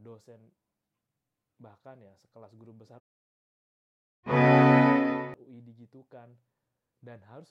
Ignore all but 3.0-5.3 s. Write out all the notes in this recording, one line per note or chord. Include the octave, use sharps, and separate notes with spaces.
C#3 B3 F#4 A4 B4 D#5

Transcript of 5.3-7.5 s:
UI digitukan dan harus